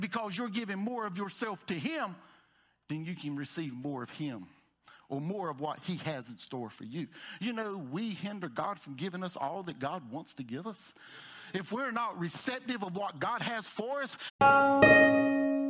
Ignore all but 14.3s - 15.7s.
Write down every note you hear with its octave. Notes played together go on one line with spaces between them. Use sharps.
C#4
D#5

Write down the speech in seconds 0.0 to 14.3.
because you're giving more of yourself to Him, then you can receive more of Him or more of what He has in store for you. You know, we hinder God from giving us all that God wants to give us. If we're not receptive of what God has for us,